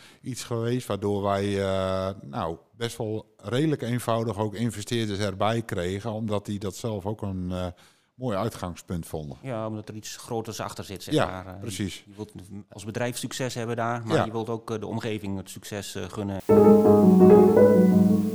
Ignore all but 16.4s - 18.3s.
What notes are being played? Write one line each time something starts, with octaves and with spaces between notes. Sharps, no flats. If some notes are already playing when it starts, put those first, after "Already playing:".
G#2 A4
G#4
G#3 A4
G#2 G#4
F#3
G#2 F#4
G#4
A3 F#4
A4
G#2 B4
F#3
G#2
A3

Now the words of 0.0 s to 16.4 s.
iets geweest waardoor wij nou, best wel redelijk eenvoudig ook investeerders erbij kregen, omdat die dat zelf ook een mooi uitgangspunt vonden. Ja, omdat er iets groters achter zit, zeg ja, maar. precies. Je, je, wilt als bedrijf succes hebben daar, maar ja. je wilt ook de omgeving het succes gunnen.